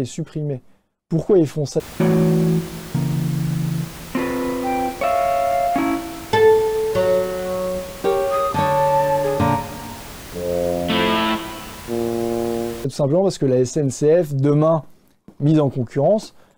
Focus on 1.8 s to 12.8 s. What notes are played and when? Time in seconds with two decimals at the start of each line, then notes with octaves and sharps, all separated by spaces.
2.00 E3 A3 F#4 C#5 D5
2.95 C#3 E3 A#3
4.15 C4 F4 B4
4.63 G5
5.01 C#5 E5 F5
5.76 C#4 E4
6.33 A4
6.95 F#3
8.04 G4 A#4 C#5
8.31 D#6
8.54 D3 C#5 A5
9.24 G#4
9.40 A#2 D3 A#5
10.35 F2
10.90 A3 E4
11.89 A#2